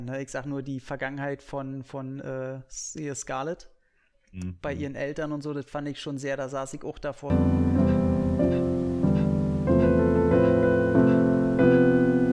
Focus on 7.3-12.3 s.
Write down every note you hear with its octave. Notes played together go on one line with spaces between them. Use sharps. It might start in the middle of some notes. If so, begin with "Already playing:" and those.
Already playing: F2 D3 G3 B3 D5
E2 C3 G3 C4
C3 F3 C4 D5
E2 D3 G3
E2 C3 F3 A3 C5
B4
A4
A4
A2 F3 A3 C4 B4
B4
C3 F3 A3 C4
C3 F3 B3 B4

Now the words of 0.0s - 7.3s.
Ne? Ich sag nur die Vergangenheit von, von äh, Scarlett mhm. bei ihren Eltern und so, das fand ich schon sehr, da saß ich auch davor